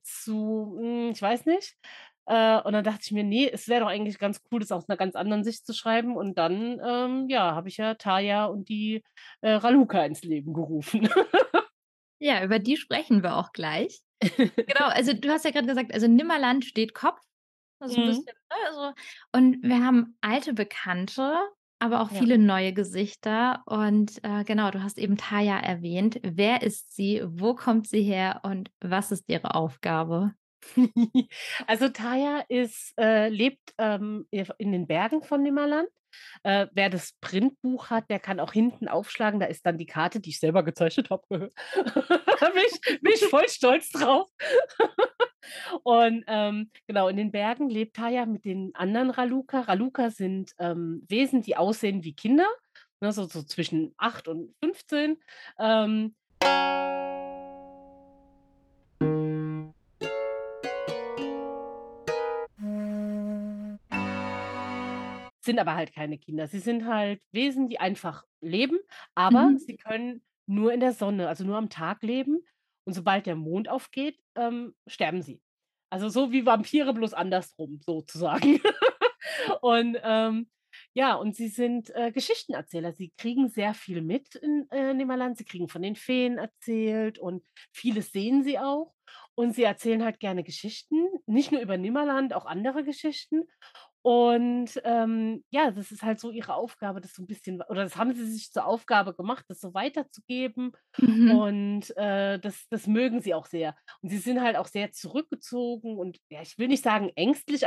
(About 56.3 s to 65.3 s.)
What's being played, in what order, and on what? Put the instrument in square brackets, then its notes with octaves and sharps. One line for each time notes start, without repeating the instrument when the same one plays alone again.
[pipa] F#3 C#4
[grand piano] D#3
[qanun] A4 C#5 F5
B4 C#5 F#5 C6
A#3 B4 D5 C#6
C#4 D5
A#4 B4 D#5 G#5
[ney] G#3
[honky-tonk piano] G2 E7 [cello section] B3 C#5